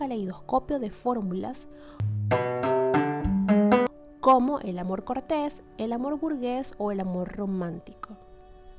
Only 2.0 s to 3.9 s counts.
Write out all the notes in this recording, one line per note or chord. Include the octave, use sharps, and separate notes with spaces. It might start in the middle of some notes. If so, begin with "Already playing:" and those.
Already playing: G#2
B2
C3
D3
G3
G#3
B3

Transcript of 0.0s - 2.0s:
caleidoscopio de fórmulas